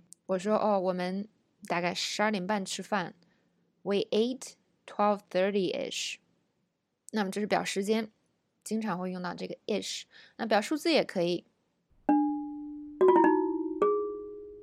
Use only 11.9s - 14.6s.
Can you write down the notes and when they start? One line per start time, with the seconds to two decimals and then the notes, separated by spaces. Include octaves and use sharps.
12.09 D4
13.01 F#4
13.08 F4
13.16 E4
13.24 D#4
13.82 G#4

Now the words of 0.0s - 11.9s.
我说哦，我们大概十二点半吃饭，We ate twelve thirty-ish。那么这是表时间，经常会用到这个 ish。那表数字也可以。